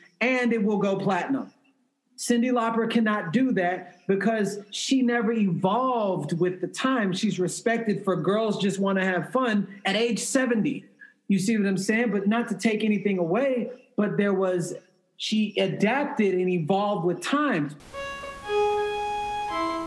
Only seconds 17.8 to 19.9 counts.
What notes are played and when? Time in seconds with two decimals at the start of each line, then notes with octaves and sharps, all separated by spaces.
17.94 C#5
18.44 G#4 G#5
18.79 G#5
19.50 E4 C6